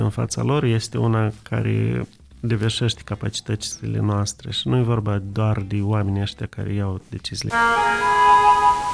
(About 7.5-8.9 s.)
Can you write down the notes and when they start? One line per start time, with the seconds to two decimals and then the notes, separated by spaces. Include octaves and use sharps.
7.52 A#3
7.76 G#4
8.02 B5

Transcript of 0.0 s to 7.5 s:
în fața lor este una care deveșește capacitățile noastre și nu e vorba doar de oamenii ăștia care iau deciziile